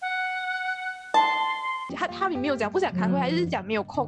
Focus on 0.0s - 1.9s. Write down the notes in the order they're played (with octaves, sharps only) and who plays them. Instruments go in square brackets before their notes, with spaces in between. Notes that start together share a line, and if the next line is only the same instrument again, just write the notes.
[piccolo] F#5
[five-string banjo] A5 [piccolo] C6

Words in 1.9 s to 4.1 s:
他他们没有讲不想开会，还是讲没有空。